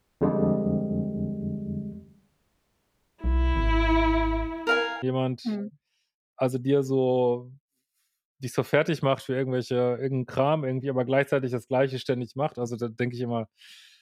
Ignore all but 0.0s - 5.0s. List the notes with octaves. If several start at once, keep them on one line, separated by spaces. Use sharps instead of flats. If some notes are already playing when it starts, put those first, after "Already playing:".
F2 D3 G3 G#3
B1 E4
G#1
A#4 F5 G#5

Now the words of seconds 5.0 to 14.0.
jemand mhm. also dir so dich so fertig macht für irgendwelche, irgendeinen Kram irgendwie, aber gleichzeitig das Gleiche ständig macht. Also da denke ich immer,